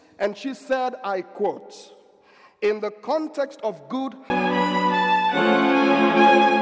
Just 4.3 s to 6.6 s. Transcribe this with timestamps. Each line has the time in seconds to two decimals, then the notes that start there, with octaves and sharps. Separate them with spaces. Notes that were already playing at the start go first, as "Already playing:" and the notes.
Already playing: F#3 B3 D4 G#5
4.51 B5
4.92 A5
5.32 F3 A3 C#4 F#5
5.73 G#5
6.14 G#5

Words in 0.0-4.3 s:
And she said, I quote, in the context of good